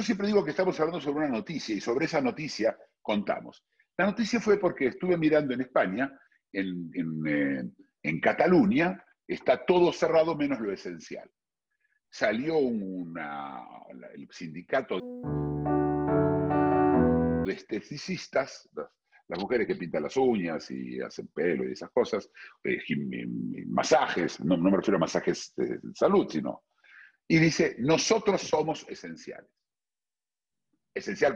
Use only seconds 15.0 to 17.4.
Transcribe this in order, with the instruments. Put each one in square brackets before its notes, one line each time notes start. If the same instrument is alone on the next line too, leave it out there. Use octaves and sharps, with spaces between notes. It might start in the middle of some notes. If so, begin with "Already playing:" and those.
Already playing: [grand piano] B3
D2 D3
D4 F#4
F#2 D3 E4 A4
D4 F#4
D4 F#4
E2 E3 B3